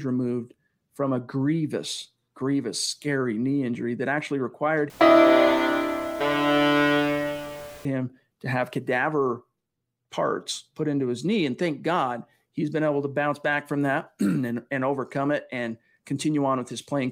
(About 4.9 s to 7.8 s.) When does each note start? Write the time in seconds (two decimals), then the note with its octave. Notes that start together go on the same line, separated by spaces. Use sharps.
5.01 C3 D4 E4 D#5
6.20 D3